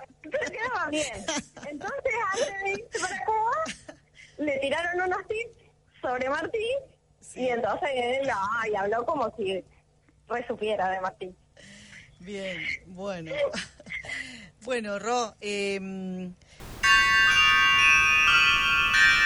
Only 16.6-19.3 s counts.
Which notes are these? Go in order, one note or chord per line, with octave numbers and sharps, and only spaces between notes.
C#6 G6 A6 B6 C#7 F7
D#6 F#6 D7 F7
D#7 E7
D6 F6 F#7
F#6 G6 A6 A#6 D7